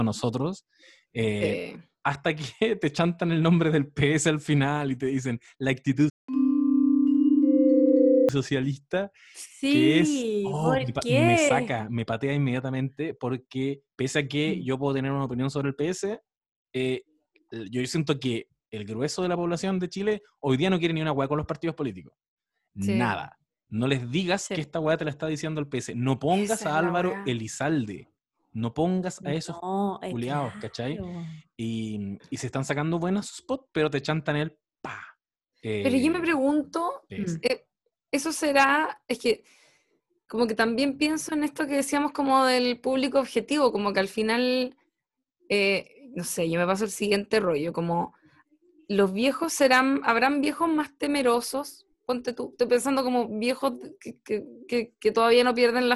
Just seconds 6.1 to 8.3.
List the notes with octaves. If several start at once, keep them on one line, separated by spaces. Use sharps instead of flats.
C4
D4
D4
D#4
C5
B4
C5
B4